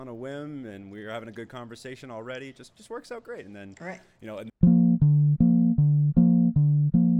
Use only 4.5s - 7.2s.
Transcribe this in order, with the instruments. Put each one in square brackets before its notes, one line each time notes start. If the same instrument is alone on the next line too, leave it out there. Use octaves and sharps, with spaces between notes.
[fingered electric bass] F3 A#3
D3
F3 A#3
D3
F3 A#3
D3
F3 A#3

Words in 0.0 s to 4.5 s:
on a whim, and we are having a good conversation already. Just just works out great, and then Right. you know, and